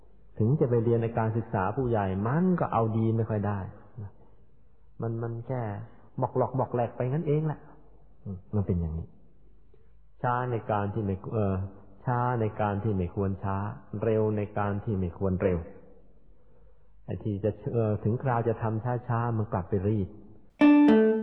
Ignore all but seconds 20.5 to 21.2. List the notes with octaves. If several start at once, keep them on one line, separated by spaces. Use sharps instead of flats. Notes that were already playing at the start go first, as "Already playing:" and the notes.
D4
A3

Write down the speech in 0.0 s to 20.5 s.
ถึงจะไปเรียนในการศึกษาผู้ใหญ่มันก็เอาดีไม่ค่อยได้มันมันแค่บอกหลอกบอกแหลกไปงั้นเองแหละมันเป็นอย่างนี้ช้าในการที่ไม่เออช้าในการที่ไม่ควรช้าเร็วในการที่ไม่ควรเร็วไอ้ที่จะเออถึงคราวจะทำช้าช้ามันกลับไปรีบ